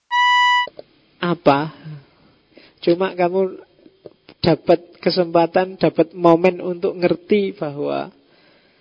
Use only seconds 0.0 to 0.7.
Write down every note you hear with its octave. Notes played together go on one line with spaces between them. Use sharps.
B5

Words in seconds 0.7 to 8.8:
apa. Cuma kamu dapat kesempatan, dapat momen untuk ngerti bahwa